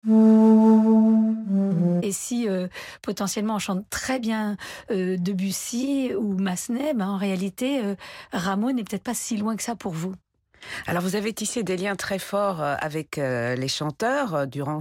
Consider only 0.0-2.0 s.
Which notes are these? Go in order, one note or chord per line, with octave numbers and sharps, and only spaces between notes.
A3
G3
E3
F3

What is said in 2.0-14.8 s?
Et si euh, potentiellement on chante très bien euh, Debussy ou Massenet, ben en réalité, euh, Rameau n'est peut-être pas si loin que ça pour vous. Alors vous avez tissé des liens très forts euh, avec euh, les chanteurs euh, durant